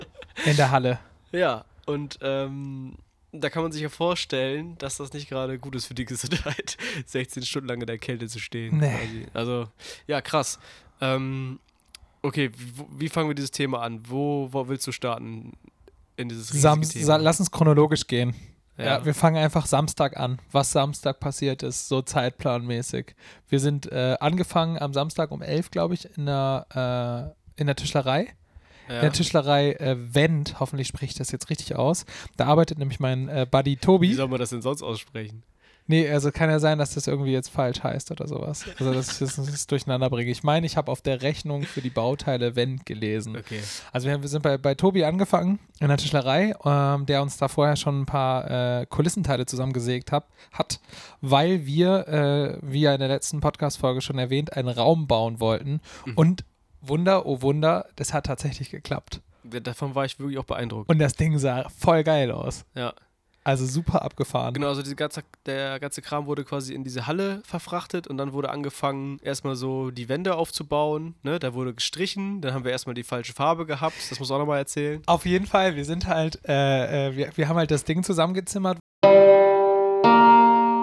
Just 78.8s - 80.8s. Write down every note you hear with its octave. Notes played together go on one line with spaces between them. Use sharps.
G3
A#3